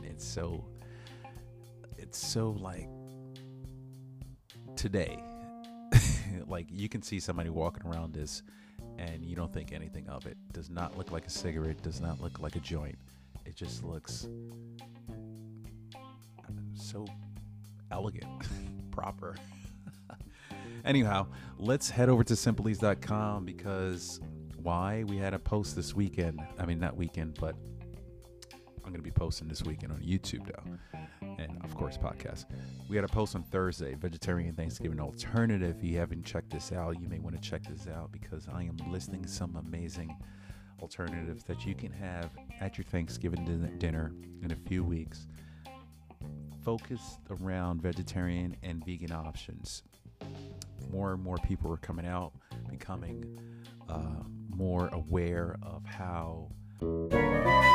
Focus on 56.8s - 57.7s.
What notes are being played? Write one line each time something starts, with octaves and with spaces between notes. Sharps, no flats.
E2
D#1 A#2 D3 A#4 B4 C#5
D5 D#5
C2 F3 B5
B5